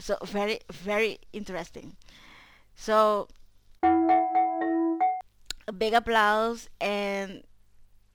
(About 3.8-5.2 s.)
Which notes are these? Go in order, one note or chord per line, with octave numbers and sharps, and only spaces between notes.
E4 F#5
F#5
F#5
E5
F#5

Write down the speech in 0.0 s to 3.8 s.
So, very, very interesting. So,